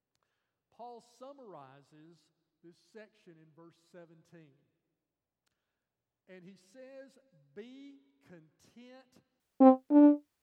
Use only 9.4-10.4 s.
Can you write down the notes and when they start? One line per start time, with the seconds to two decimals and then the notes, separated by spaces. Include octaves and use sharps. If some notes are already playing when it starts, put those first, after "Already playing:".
9.61 C4
9.91 D4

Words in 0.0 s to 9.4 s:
Paul summarizes this section in verse 17. And he says, Be content